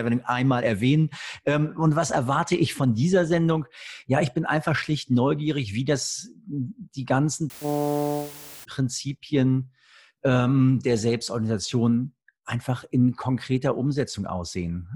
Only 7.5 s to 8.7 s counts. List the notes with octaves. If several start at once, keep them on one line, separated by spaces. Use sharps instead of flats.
D3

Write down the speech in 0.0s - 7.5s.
Wendung einmal erwähnen. Ähm, und was erwarte ich von dieser Sendung? Ja, ich bin einfach schlicht neugierig, wie das, die ganzen